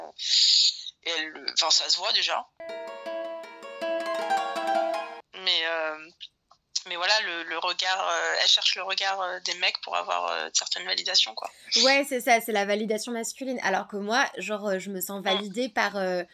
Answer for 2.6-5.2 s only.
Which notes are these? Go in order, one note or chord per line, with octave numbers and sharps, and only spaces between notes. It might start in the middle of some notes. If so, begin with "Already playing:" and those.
Already playing: E4
A#4
C#5
E4
E4
A#4
C#5
E4
E4
C6
A#5
A#4 G#5
G5
C#5 F5
E4 E5 G5
G5
E4 F5 G#5
A#4 G#5 C6